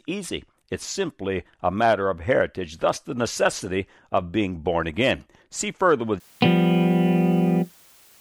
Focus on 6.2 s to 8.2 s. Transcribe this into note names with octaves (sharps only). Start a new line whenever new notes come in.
F3 G3 B3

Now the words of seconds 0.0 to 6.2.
easy. It's simply a matter of heritage, thus the necessity of being born again. See further with